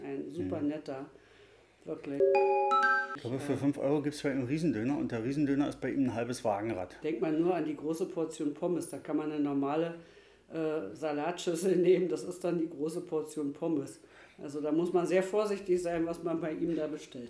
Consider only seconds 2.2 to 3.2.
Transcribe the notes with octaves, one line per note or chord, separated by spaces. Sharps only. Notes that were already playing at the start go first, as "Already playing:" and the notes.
Already playing: G4 C#5
G#5
E6
G6